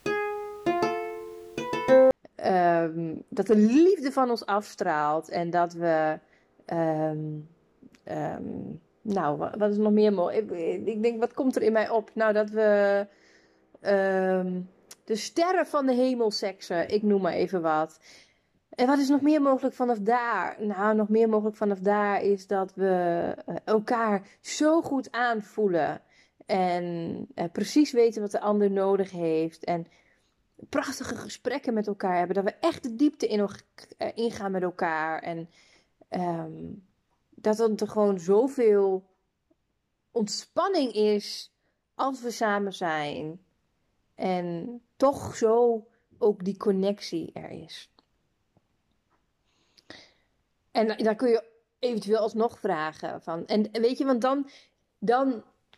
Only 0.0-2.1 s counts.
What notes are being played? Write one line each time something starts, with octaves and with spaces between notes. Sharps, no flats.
G#4
F4
A4
B4
A4
C4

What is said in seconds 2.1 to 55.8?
um, dat de liefde van ons afstraalt en dat we Um, nou, wat is nog meer mooi? Ik, ik, denk, wat komt er in mij op? Nou, dat we um, de sterren van de hemel seksen, ik noem maar even wat. En wat is nog meer mogelijk vanaf daar? Nou, nog meer mogelijk vanaf daar is dat we eh, elkaar zo goed aanvoelen. En uh, precies weten wat de ander nodig heeft. En prachtige gesprekken met elkaar hebben. Dat we echt de diepte in, uh, ingaan met elkaar. En um, dat er gewoon zoveel ontspanning is als we samen zijn. En toch zo ook die connectie er is. En daar kun je eventueel alsnog vragen van. En weet je, want dan, dan,